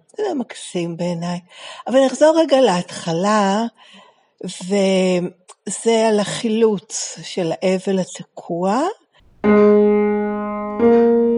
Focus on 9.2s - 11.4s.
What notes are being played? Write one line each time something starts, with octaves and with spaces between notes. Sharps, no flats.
G#3
A#3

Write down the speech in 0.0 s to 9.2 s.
זה מקסים בעיניי. אבל נחזור רגע להתחלה, וזה על החילוץ של האבל התקוע,